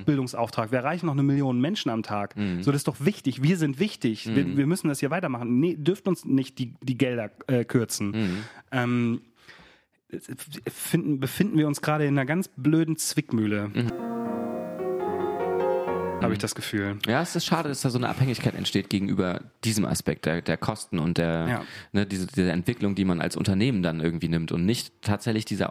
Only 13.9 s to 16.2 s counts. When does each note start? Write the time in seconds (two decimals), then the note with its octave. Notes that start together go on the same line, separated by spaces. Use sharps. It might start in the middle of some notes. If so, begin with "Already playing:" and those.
Already playing: C3 F4
13.99 A#3
14.25 G#2
14.53 F3
14.79 C4 F#4
15.00 F4 G#4
15.07 F#2
15.13 F#4
15.19 F4 G#4
15.34 F3
15.40 F#4 A#4
15.60 F#3 G#4 C5
15.87 F2 A#4 C#5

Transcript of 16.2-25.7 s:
habe ich das Gefühl. Ja, es ist schade, dass da so eine Abhängigkeit entsteht gegenüber diesem Aspekt der, der Kosten und der Ja. ne, diese, diese Entwicklung, die man als Unternehmen dann irgendwie nimmt und nicht tatsächlich dieser